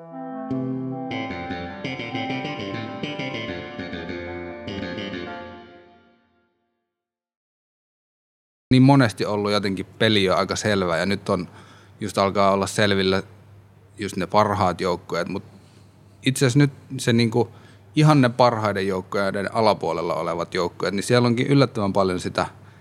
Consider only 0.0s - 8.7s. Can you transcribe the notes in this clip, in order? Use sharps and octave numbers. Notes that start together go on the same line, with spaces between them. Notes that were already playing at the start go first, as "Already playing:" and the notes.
Already playing: E3
C4
A3
C3 E3
E3
C4
A2 D3
F2 C4
F2 G3
D3
C3
D3
A#2
C4
A2
C3 G3
D3 F4
G2
C4
A2
G3
D3
G3
C3
F4
A2
F2 D3
A#3
F2
E2 F3
F2 F4
D3
A#3
G2 F3
E2
F2
F4
G2
F2 A#3
F3